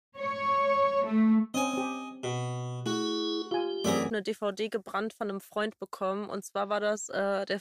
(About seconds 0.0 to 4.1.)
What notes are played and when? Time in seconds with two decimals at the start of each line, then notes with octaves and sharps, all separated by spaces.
0.17 C#5
1.04 A3
1.54 C4 C#4 D#5 G#5
1.73 C4 G4
2.23 B2
2.86 A3 E4 F#4 G#4
3.51 F4 G4 G#5
3.84 F#2 E3 A3 C4 G#4 D5 E5 A#5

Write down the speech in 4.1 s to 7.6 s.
eine DVD gebrannt von einem Freund bekommen. Und zwar war das äh, der